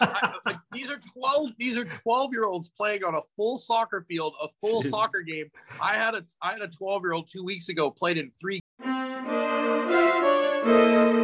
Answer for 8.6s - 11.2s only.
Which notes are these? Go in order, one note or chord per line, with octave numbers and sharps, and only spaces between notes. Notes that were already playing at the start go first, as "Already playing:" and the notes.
C4
A#3 D4 C5 D#5
F4 F#4 C5 E5 F5
D4 C#5 D5
A#3 E4 A4 C5 D#5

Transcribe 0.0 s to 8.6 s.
I, like, these are 12, these are 12 year olds playing on a full soccer field, a full soccer game. I had a, I had a 12 year old two weeks ago played in three